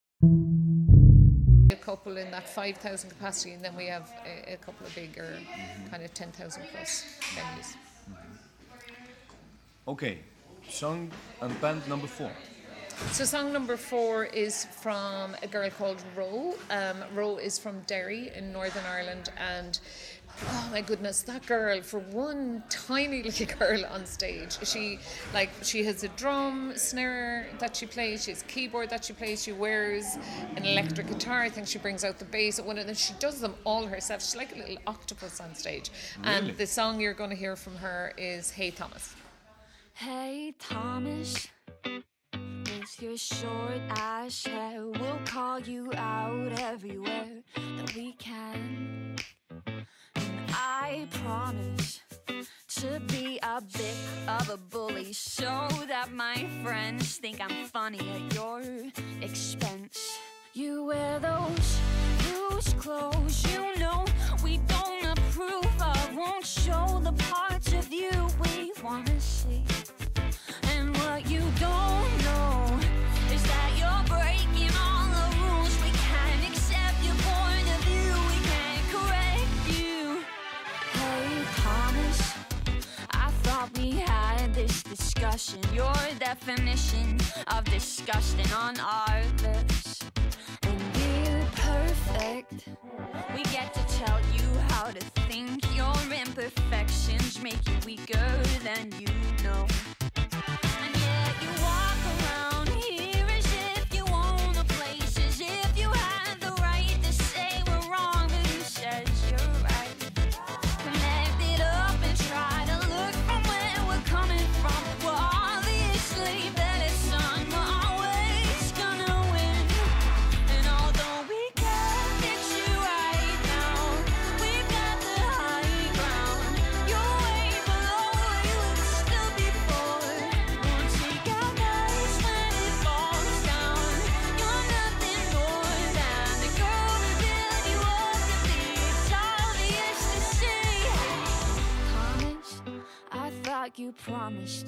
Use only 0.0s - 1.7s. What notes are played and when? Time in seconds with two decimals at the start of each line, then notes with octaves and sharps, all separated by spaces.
0.23 E3
0.88 G1 C2 D3
1.47 B1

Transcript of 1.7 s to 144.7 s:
a couple in that 5000 capacity and then we have a, a couple of bigger kind of 10,000 plus venues. Okay, song and band number four. So song number four is from a girl called Roe. Um, Roe is from Derry in Northern Ireland, and oh my goodness, that girl for one tiny little girl on stage, she like she has a drum snare that she plays, she has a keyboard that she plays, she wears an electric guitar. I think she brings out the bass at one of them. She does them all herself. She's like a little octopus on stage. Really? And the song you're going to hear from her is "Hey Thomas." Hey Thomas, with your short ass hair, we'll call you out everywhere that we can. I promise to be a bit of a bully so that my friends think I'm funny at your expense. You wear those loose clothes, you know we don't approve of. Won't show the parts of you we wanna see. And what you don't know discussion. Your definition of disgusting on our lips. And we're perfect. We get to tell you how to think. Your imperfections make you weaker than you promised